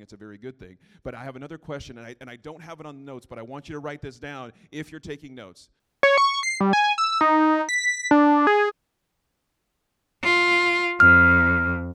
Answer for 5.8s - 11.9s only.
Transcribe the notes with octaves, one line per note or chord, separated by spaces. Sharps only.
C#5
C#6
C7
G3
G#5
E6
D#4
B6
D4
G#4
F4
F2 F6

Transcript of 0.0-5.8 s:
It's a very good thing. But I have another question, and I, and I don't have it on the notes, but I want you to write this down if you're taking notes.